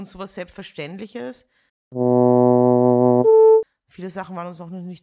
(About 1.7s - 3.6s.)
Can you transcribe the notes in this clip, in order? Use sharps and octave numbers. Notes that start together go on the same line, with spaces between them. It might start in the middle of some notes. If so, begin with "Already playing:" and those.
B2
A4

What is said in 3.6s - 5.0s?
Viele Sachen waren uns noch nicht